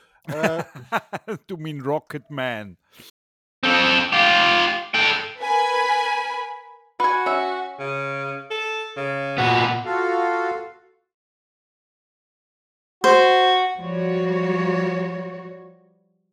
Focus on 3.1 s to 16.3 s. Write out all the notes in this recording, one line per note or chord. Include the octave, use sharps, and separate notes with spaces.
C4 A4
F4 G4
A4 G5
A#4 B4 G#5 B5
F#4 B4 G#5
C#4 E5
C#3
A4
C#3
A#2 B3 F#4
F4 F#4 A4 F5
F#4 C5
F3 G3 F#4 C#5